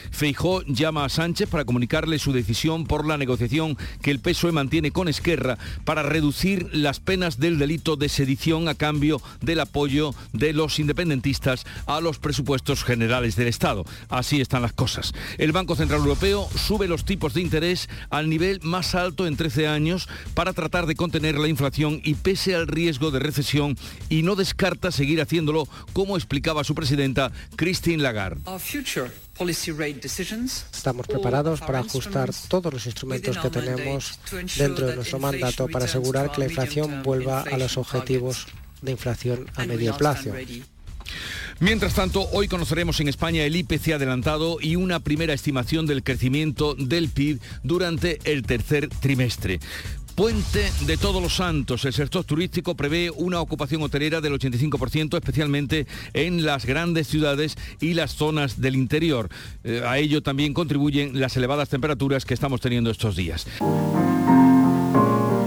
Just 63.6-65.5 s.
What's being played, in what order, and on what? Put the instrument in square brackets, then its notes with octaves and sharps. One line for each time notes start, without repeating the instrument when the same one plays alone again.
[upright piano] G2 D#3 G3 A#3 G#5
G#2 F3 C4
F2 C3 F3 C4 A#5
F2 C3 F3
A#2 G#3 C#4 C6
G3 A#3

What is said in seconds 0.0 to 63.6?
Feijó llama a Sánchez para comunicarle su decisión por la negociación que el PSOE mantiene con Esquerra para reducir las penas del delito de sedición a cambio del apoyo de los independentistas a los presupuestos generales del Estado. Así están las cosas. El Banco Central Europeo sube los tipos de interés al nivel más alto en 13 años para tratar de contener la inflación y pese al riesgo de recesión y no descarta seguir haciéndolo como explicaba su presidenta Christine Lagarde. Estamos preparados para ajustar todos los instrumentos que tenemos dentro de nuestro mandato para asegurar que la inflación vuelva a los objetivos de inflación a medio plazo. Mientras tanto, hoy conoceremos en España el IPC adelantado y una primera estimación del crecimiento del PIB durante el tercer trimestre. Puente de Todos los Santos. El sector turístico prevé una ocupación hotelera del 85%, especialmente en las grandes ciudades y las zonas del interior. Eh, a ello también contribuyen las elevadas temperaturas que estamos teniendo estos días.